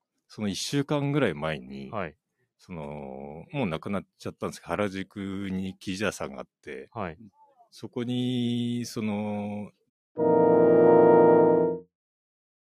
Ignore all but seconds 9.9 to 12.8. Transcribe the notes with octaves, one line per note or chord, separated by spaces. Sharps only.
F2 A#2 E3 D#4 A#4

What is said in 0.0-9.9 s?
その一週間ぐらい前に、はい。その、もう亡くなっちゃったんですけど、原宿に記者さんがあって、はい。そこに、その、